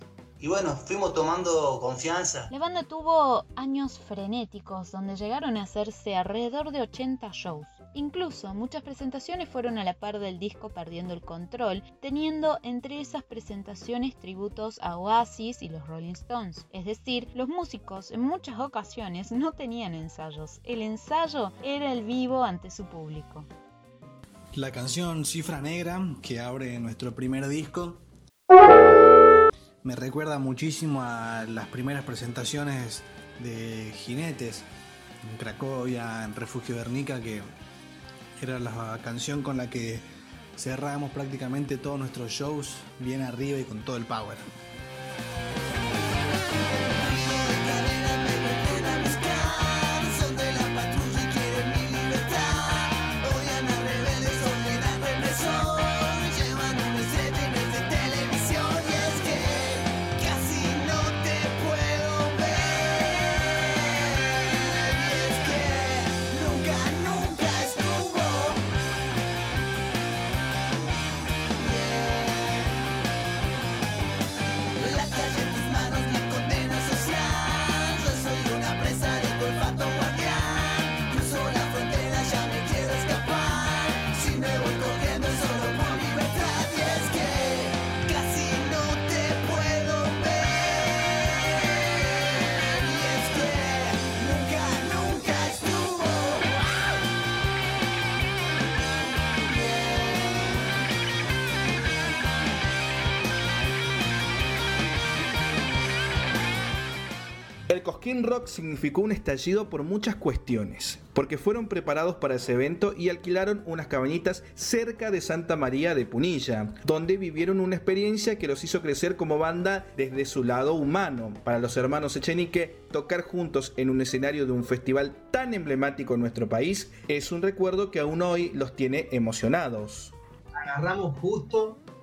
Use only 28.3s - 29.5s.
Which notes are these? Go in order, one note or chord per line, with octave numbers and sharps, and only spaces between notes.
F#4
G#4
E2 A4
E2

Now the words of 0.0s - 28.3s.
Y bueno, fuimos tomando confianza. La banda tuvo años frenéticos donde llegaron a hacerse alrededor de 80 shows. Incluso muchas presentaciones fueron a la par del disco Perdiendo el Control, teniendo entre esas presentaciones tributos a Oasis y los Rolling Stones. Es decir, los músicos en muchas ocasiones no tenían ensayos. El ensayo era el vivo ante su público. La canción Cifra Negra, que abre nuestro primer disco,